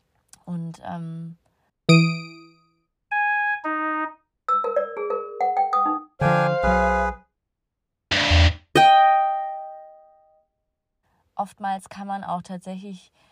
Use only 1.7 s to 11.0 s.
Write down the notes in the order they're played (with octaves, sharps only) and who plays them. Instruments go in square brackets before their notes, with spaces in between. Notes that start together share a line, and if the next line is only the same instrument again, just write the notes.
[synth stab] E3 D#6 D7
[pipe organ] G#5
D#4
[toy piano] E6
A#4
D5
G#4
A#4
F#5
G5
D#6
D#4
[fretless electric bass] D3 F3 [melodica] D4 G5 G#5 [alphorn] C5 [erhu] F5
[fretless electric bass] B1 F#3 [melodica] G#4 B4
[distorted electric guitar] D2 G2
[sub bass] E2
[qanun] D#5 G5